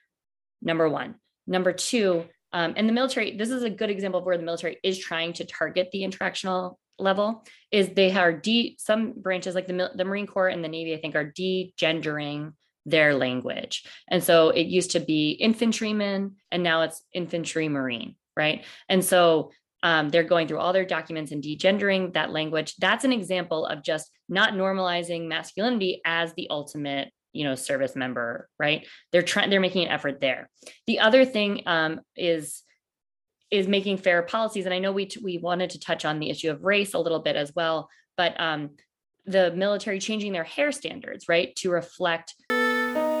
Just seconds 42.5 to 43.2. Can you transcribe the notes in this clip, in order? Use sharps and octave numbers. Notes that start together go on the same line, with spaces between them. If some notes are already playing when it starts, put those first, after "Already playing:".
Already playing: B3 A4
D#4